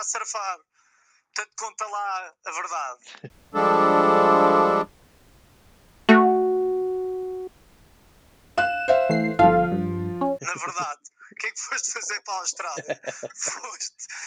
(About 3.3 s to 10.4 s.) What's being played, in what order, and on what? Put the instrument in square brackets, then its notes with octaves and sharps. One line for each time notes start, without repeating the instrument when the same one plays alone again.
[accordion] F3 G3 G#3 D4 A4
[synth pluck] A3 [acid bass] F#4
[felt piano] F5 F#6 [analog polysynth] E7
[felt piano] C5 E5 F5
[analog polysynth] E3 A3 C7
[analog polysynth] G1 A4 F5 [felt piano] F3 F4
[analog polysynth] G2
C#4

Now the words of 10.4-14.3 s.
Na verdade, o que é que foste fazer para a Austrália? foste